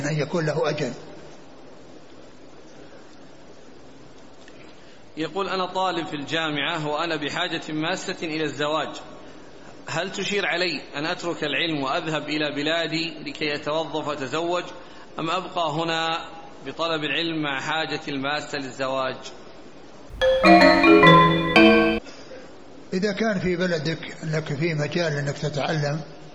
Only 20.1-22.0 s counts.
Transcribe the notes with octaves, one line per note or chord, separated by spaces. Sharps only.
C5
F#3 E4 D5 F5
C#4 D5 D#5
E4 G#4
E3 B4
A3 E4 A#4 E5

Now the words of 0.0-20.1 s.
أن يكون له أجل. يقول أنا طالب في الجامعة وأنا بحاجة ماسة إلى الزواج. هل تشير علي أن أترك العلم وأذهب إلى بلادي لكي أتوظف وأتزوج أم أبقى هنا بطلب العلم مع حاجة الماسة للزواج؟